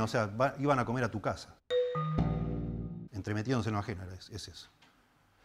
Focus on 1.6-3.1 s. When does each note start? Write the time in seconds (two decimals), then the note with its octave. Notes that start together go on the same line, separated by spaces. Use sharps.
1.70 B4
1.95 D#3
2.18 A#1 G2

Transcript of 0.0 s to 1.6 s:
o sea, iban a comer a tu casa,